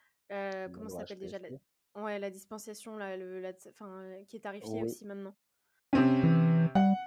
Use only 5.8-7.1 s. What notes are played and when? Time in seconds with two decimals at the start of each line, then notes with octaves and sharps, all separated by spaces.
5.93 C3 C4 C#4
6.23 E3
6.75 G3 F#5